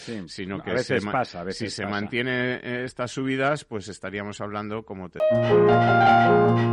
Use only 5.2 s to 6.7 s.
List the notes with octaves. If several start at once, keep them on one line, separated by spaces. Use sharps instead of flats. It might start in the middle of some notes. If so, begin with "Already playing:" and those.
Already playing: D#5
A#2
F3 G#3
A#2 F5
G3 F5
G5
A#2 F5
F3 G#3
A#2